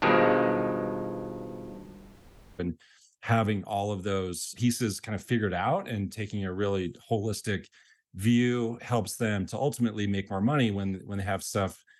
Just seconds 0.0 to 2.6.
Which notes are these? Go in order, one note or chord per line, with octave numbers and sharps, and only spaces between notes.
G2 B2 D#3 F3 G#3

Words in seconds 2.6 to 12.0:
And having all of those pieces kind of figured out and taking a really holistic view helps them to ultimately make more money when when they have stuff